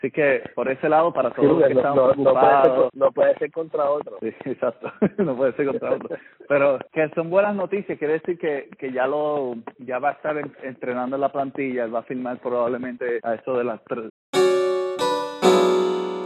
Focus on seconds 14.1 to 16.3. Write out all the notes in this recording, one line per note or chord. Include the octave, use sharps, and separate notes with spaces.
C#4 F#4 C#5 D5
D4 B4
F#3 G#3 B3 D4 E4 F4